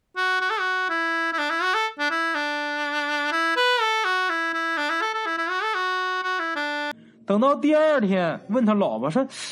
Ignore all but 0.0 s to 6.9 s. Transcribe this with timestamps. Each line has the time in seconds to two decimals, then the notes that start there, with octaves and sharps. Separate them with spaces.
0.16 F#4
0.41 F#4
0.50 A4
0.60 F#4
0.89 E4
1.33 E4
1.38 D4
1.50 E4
1.62 F#4
1.74 A4
1.99 D4
2.11 E4
2.35 D4
3.32 E4
3.56 B4
3.81 A4
4.04 F#4
4.29 E4
4.53 E4
4.77 D4
4.90 E4
5.01 A4
5.14 A4
5.26 E4
5.38 E4
5.50 F#4
5.63 A4
5.74 F#4
6.23 F#4
6.39 E4
6.55 D4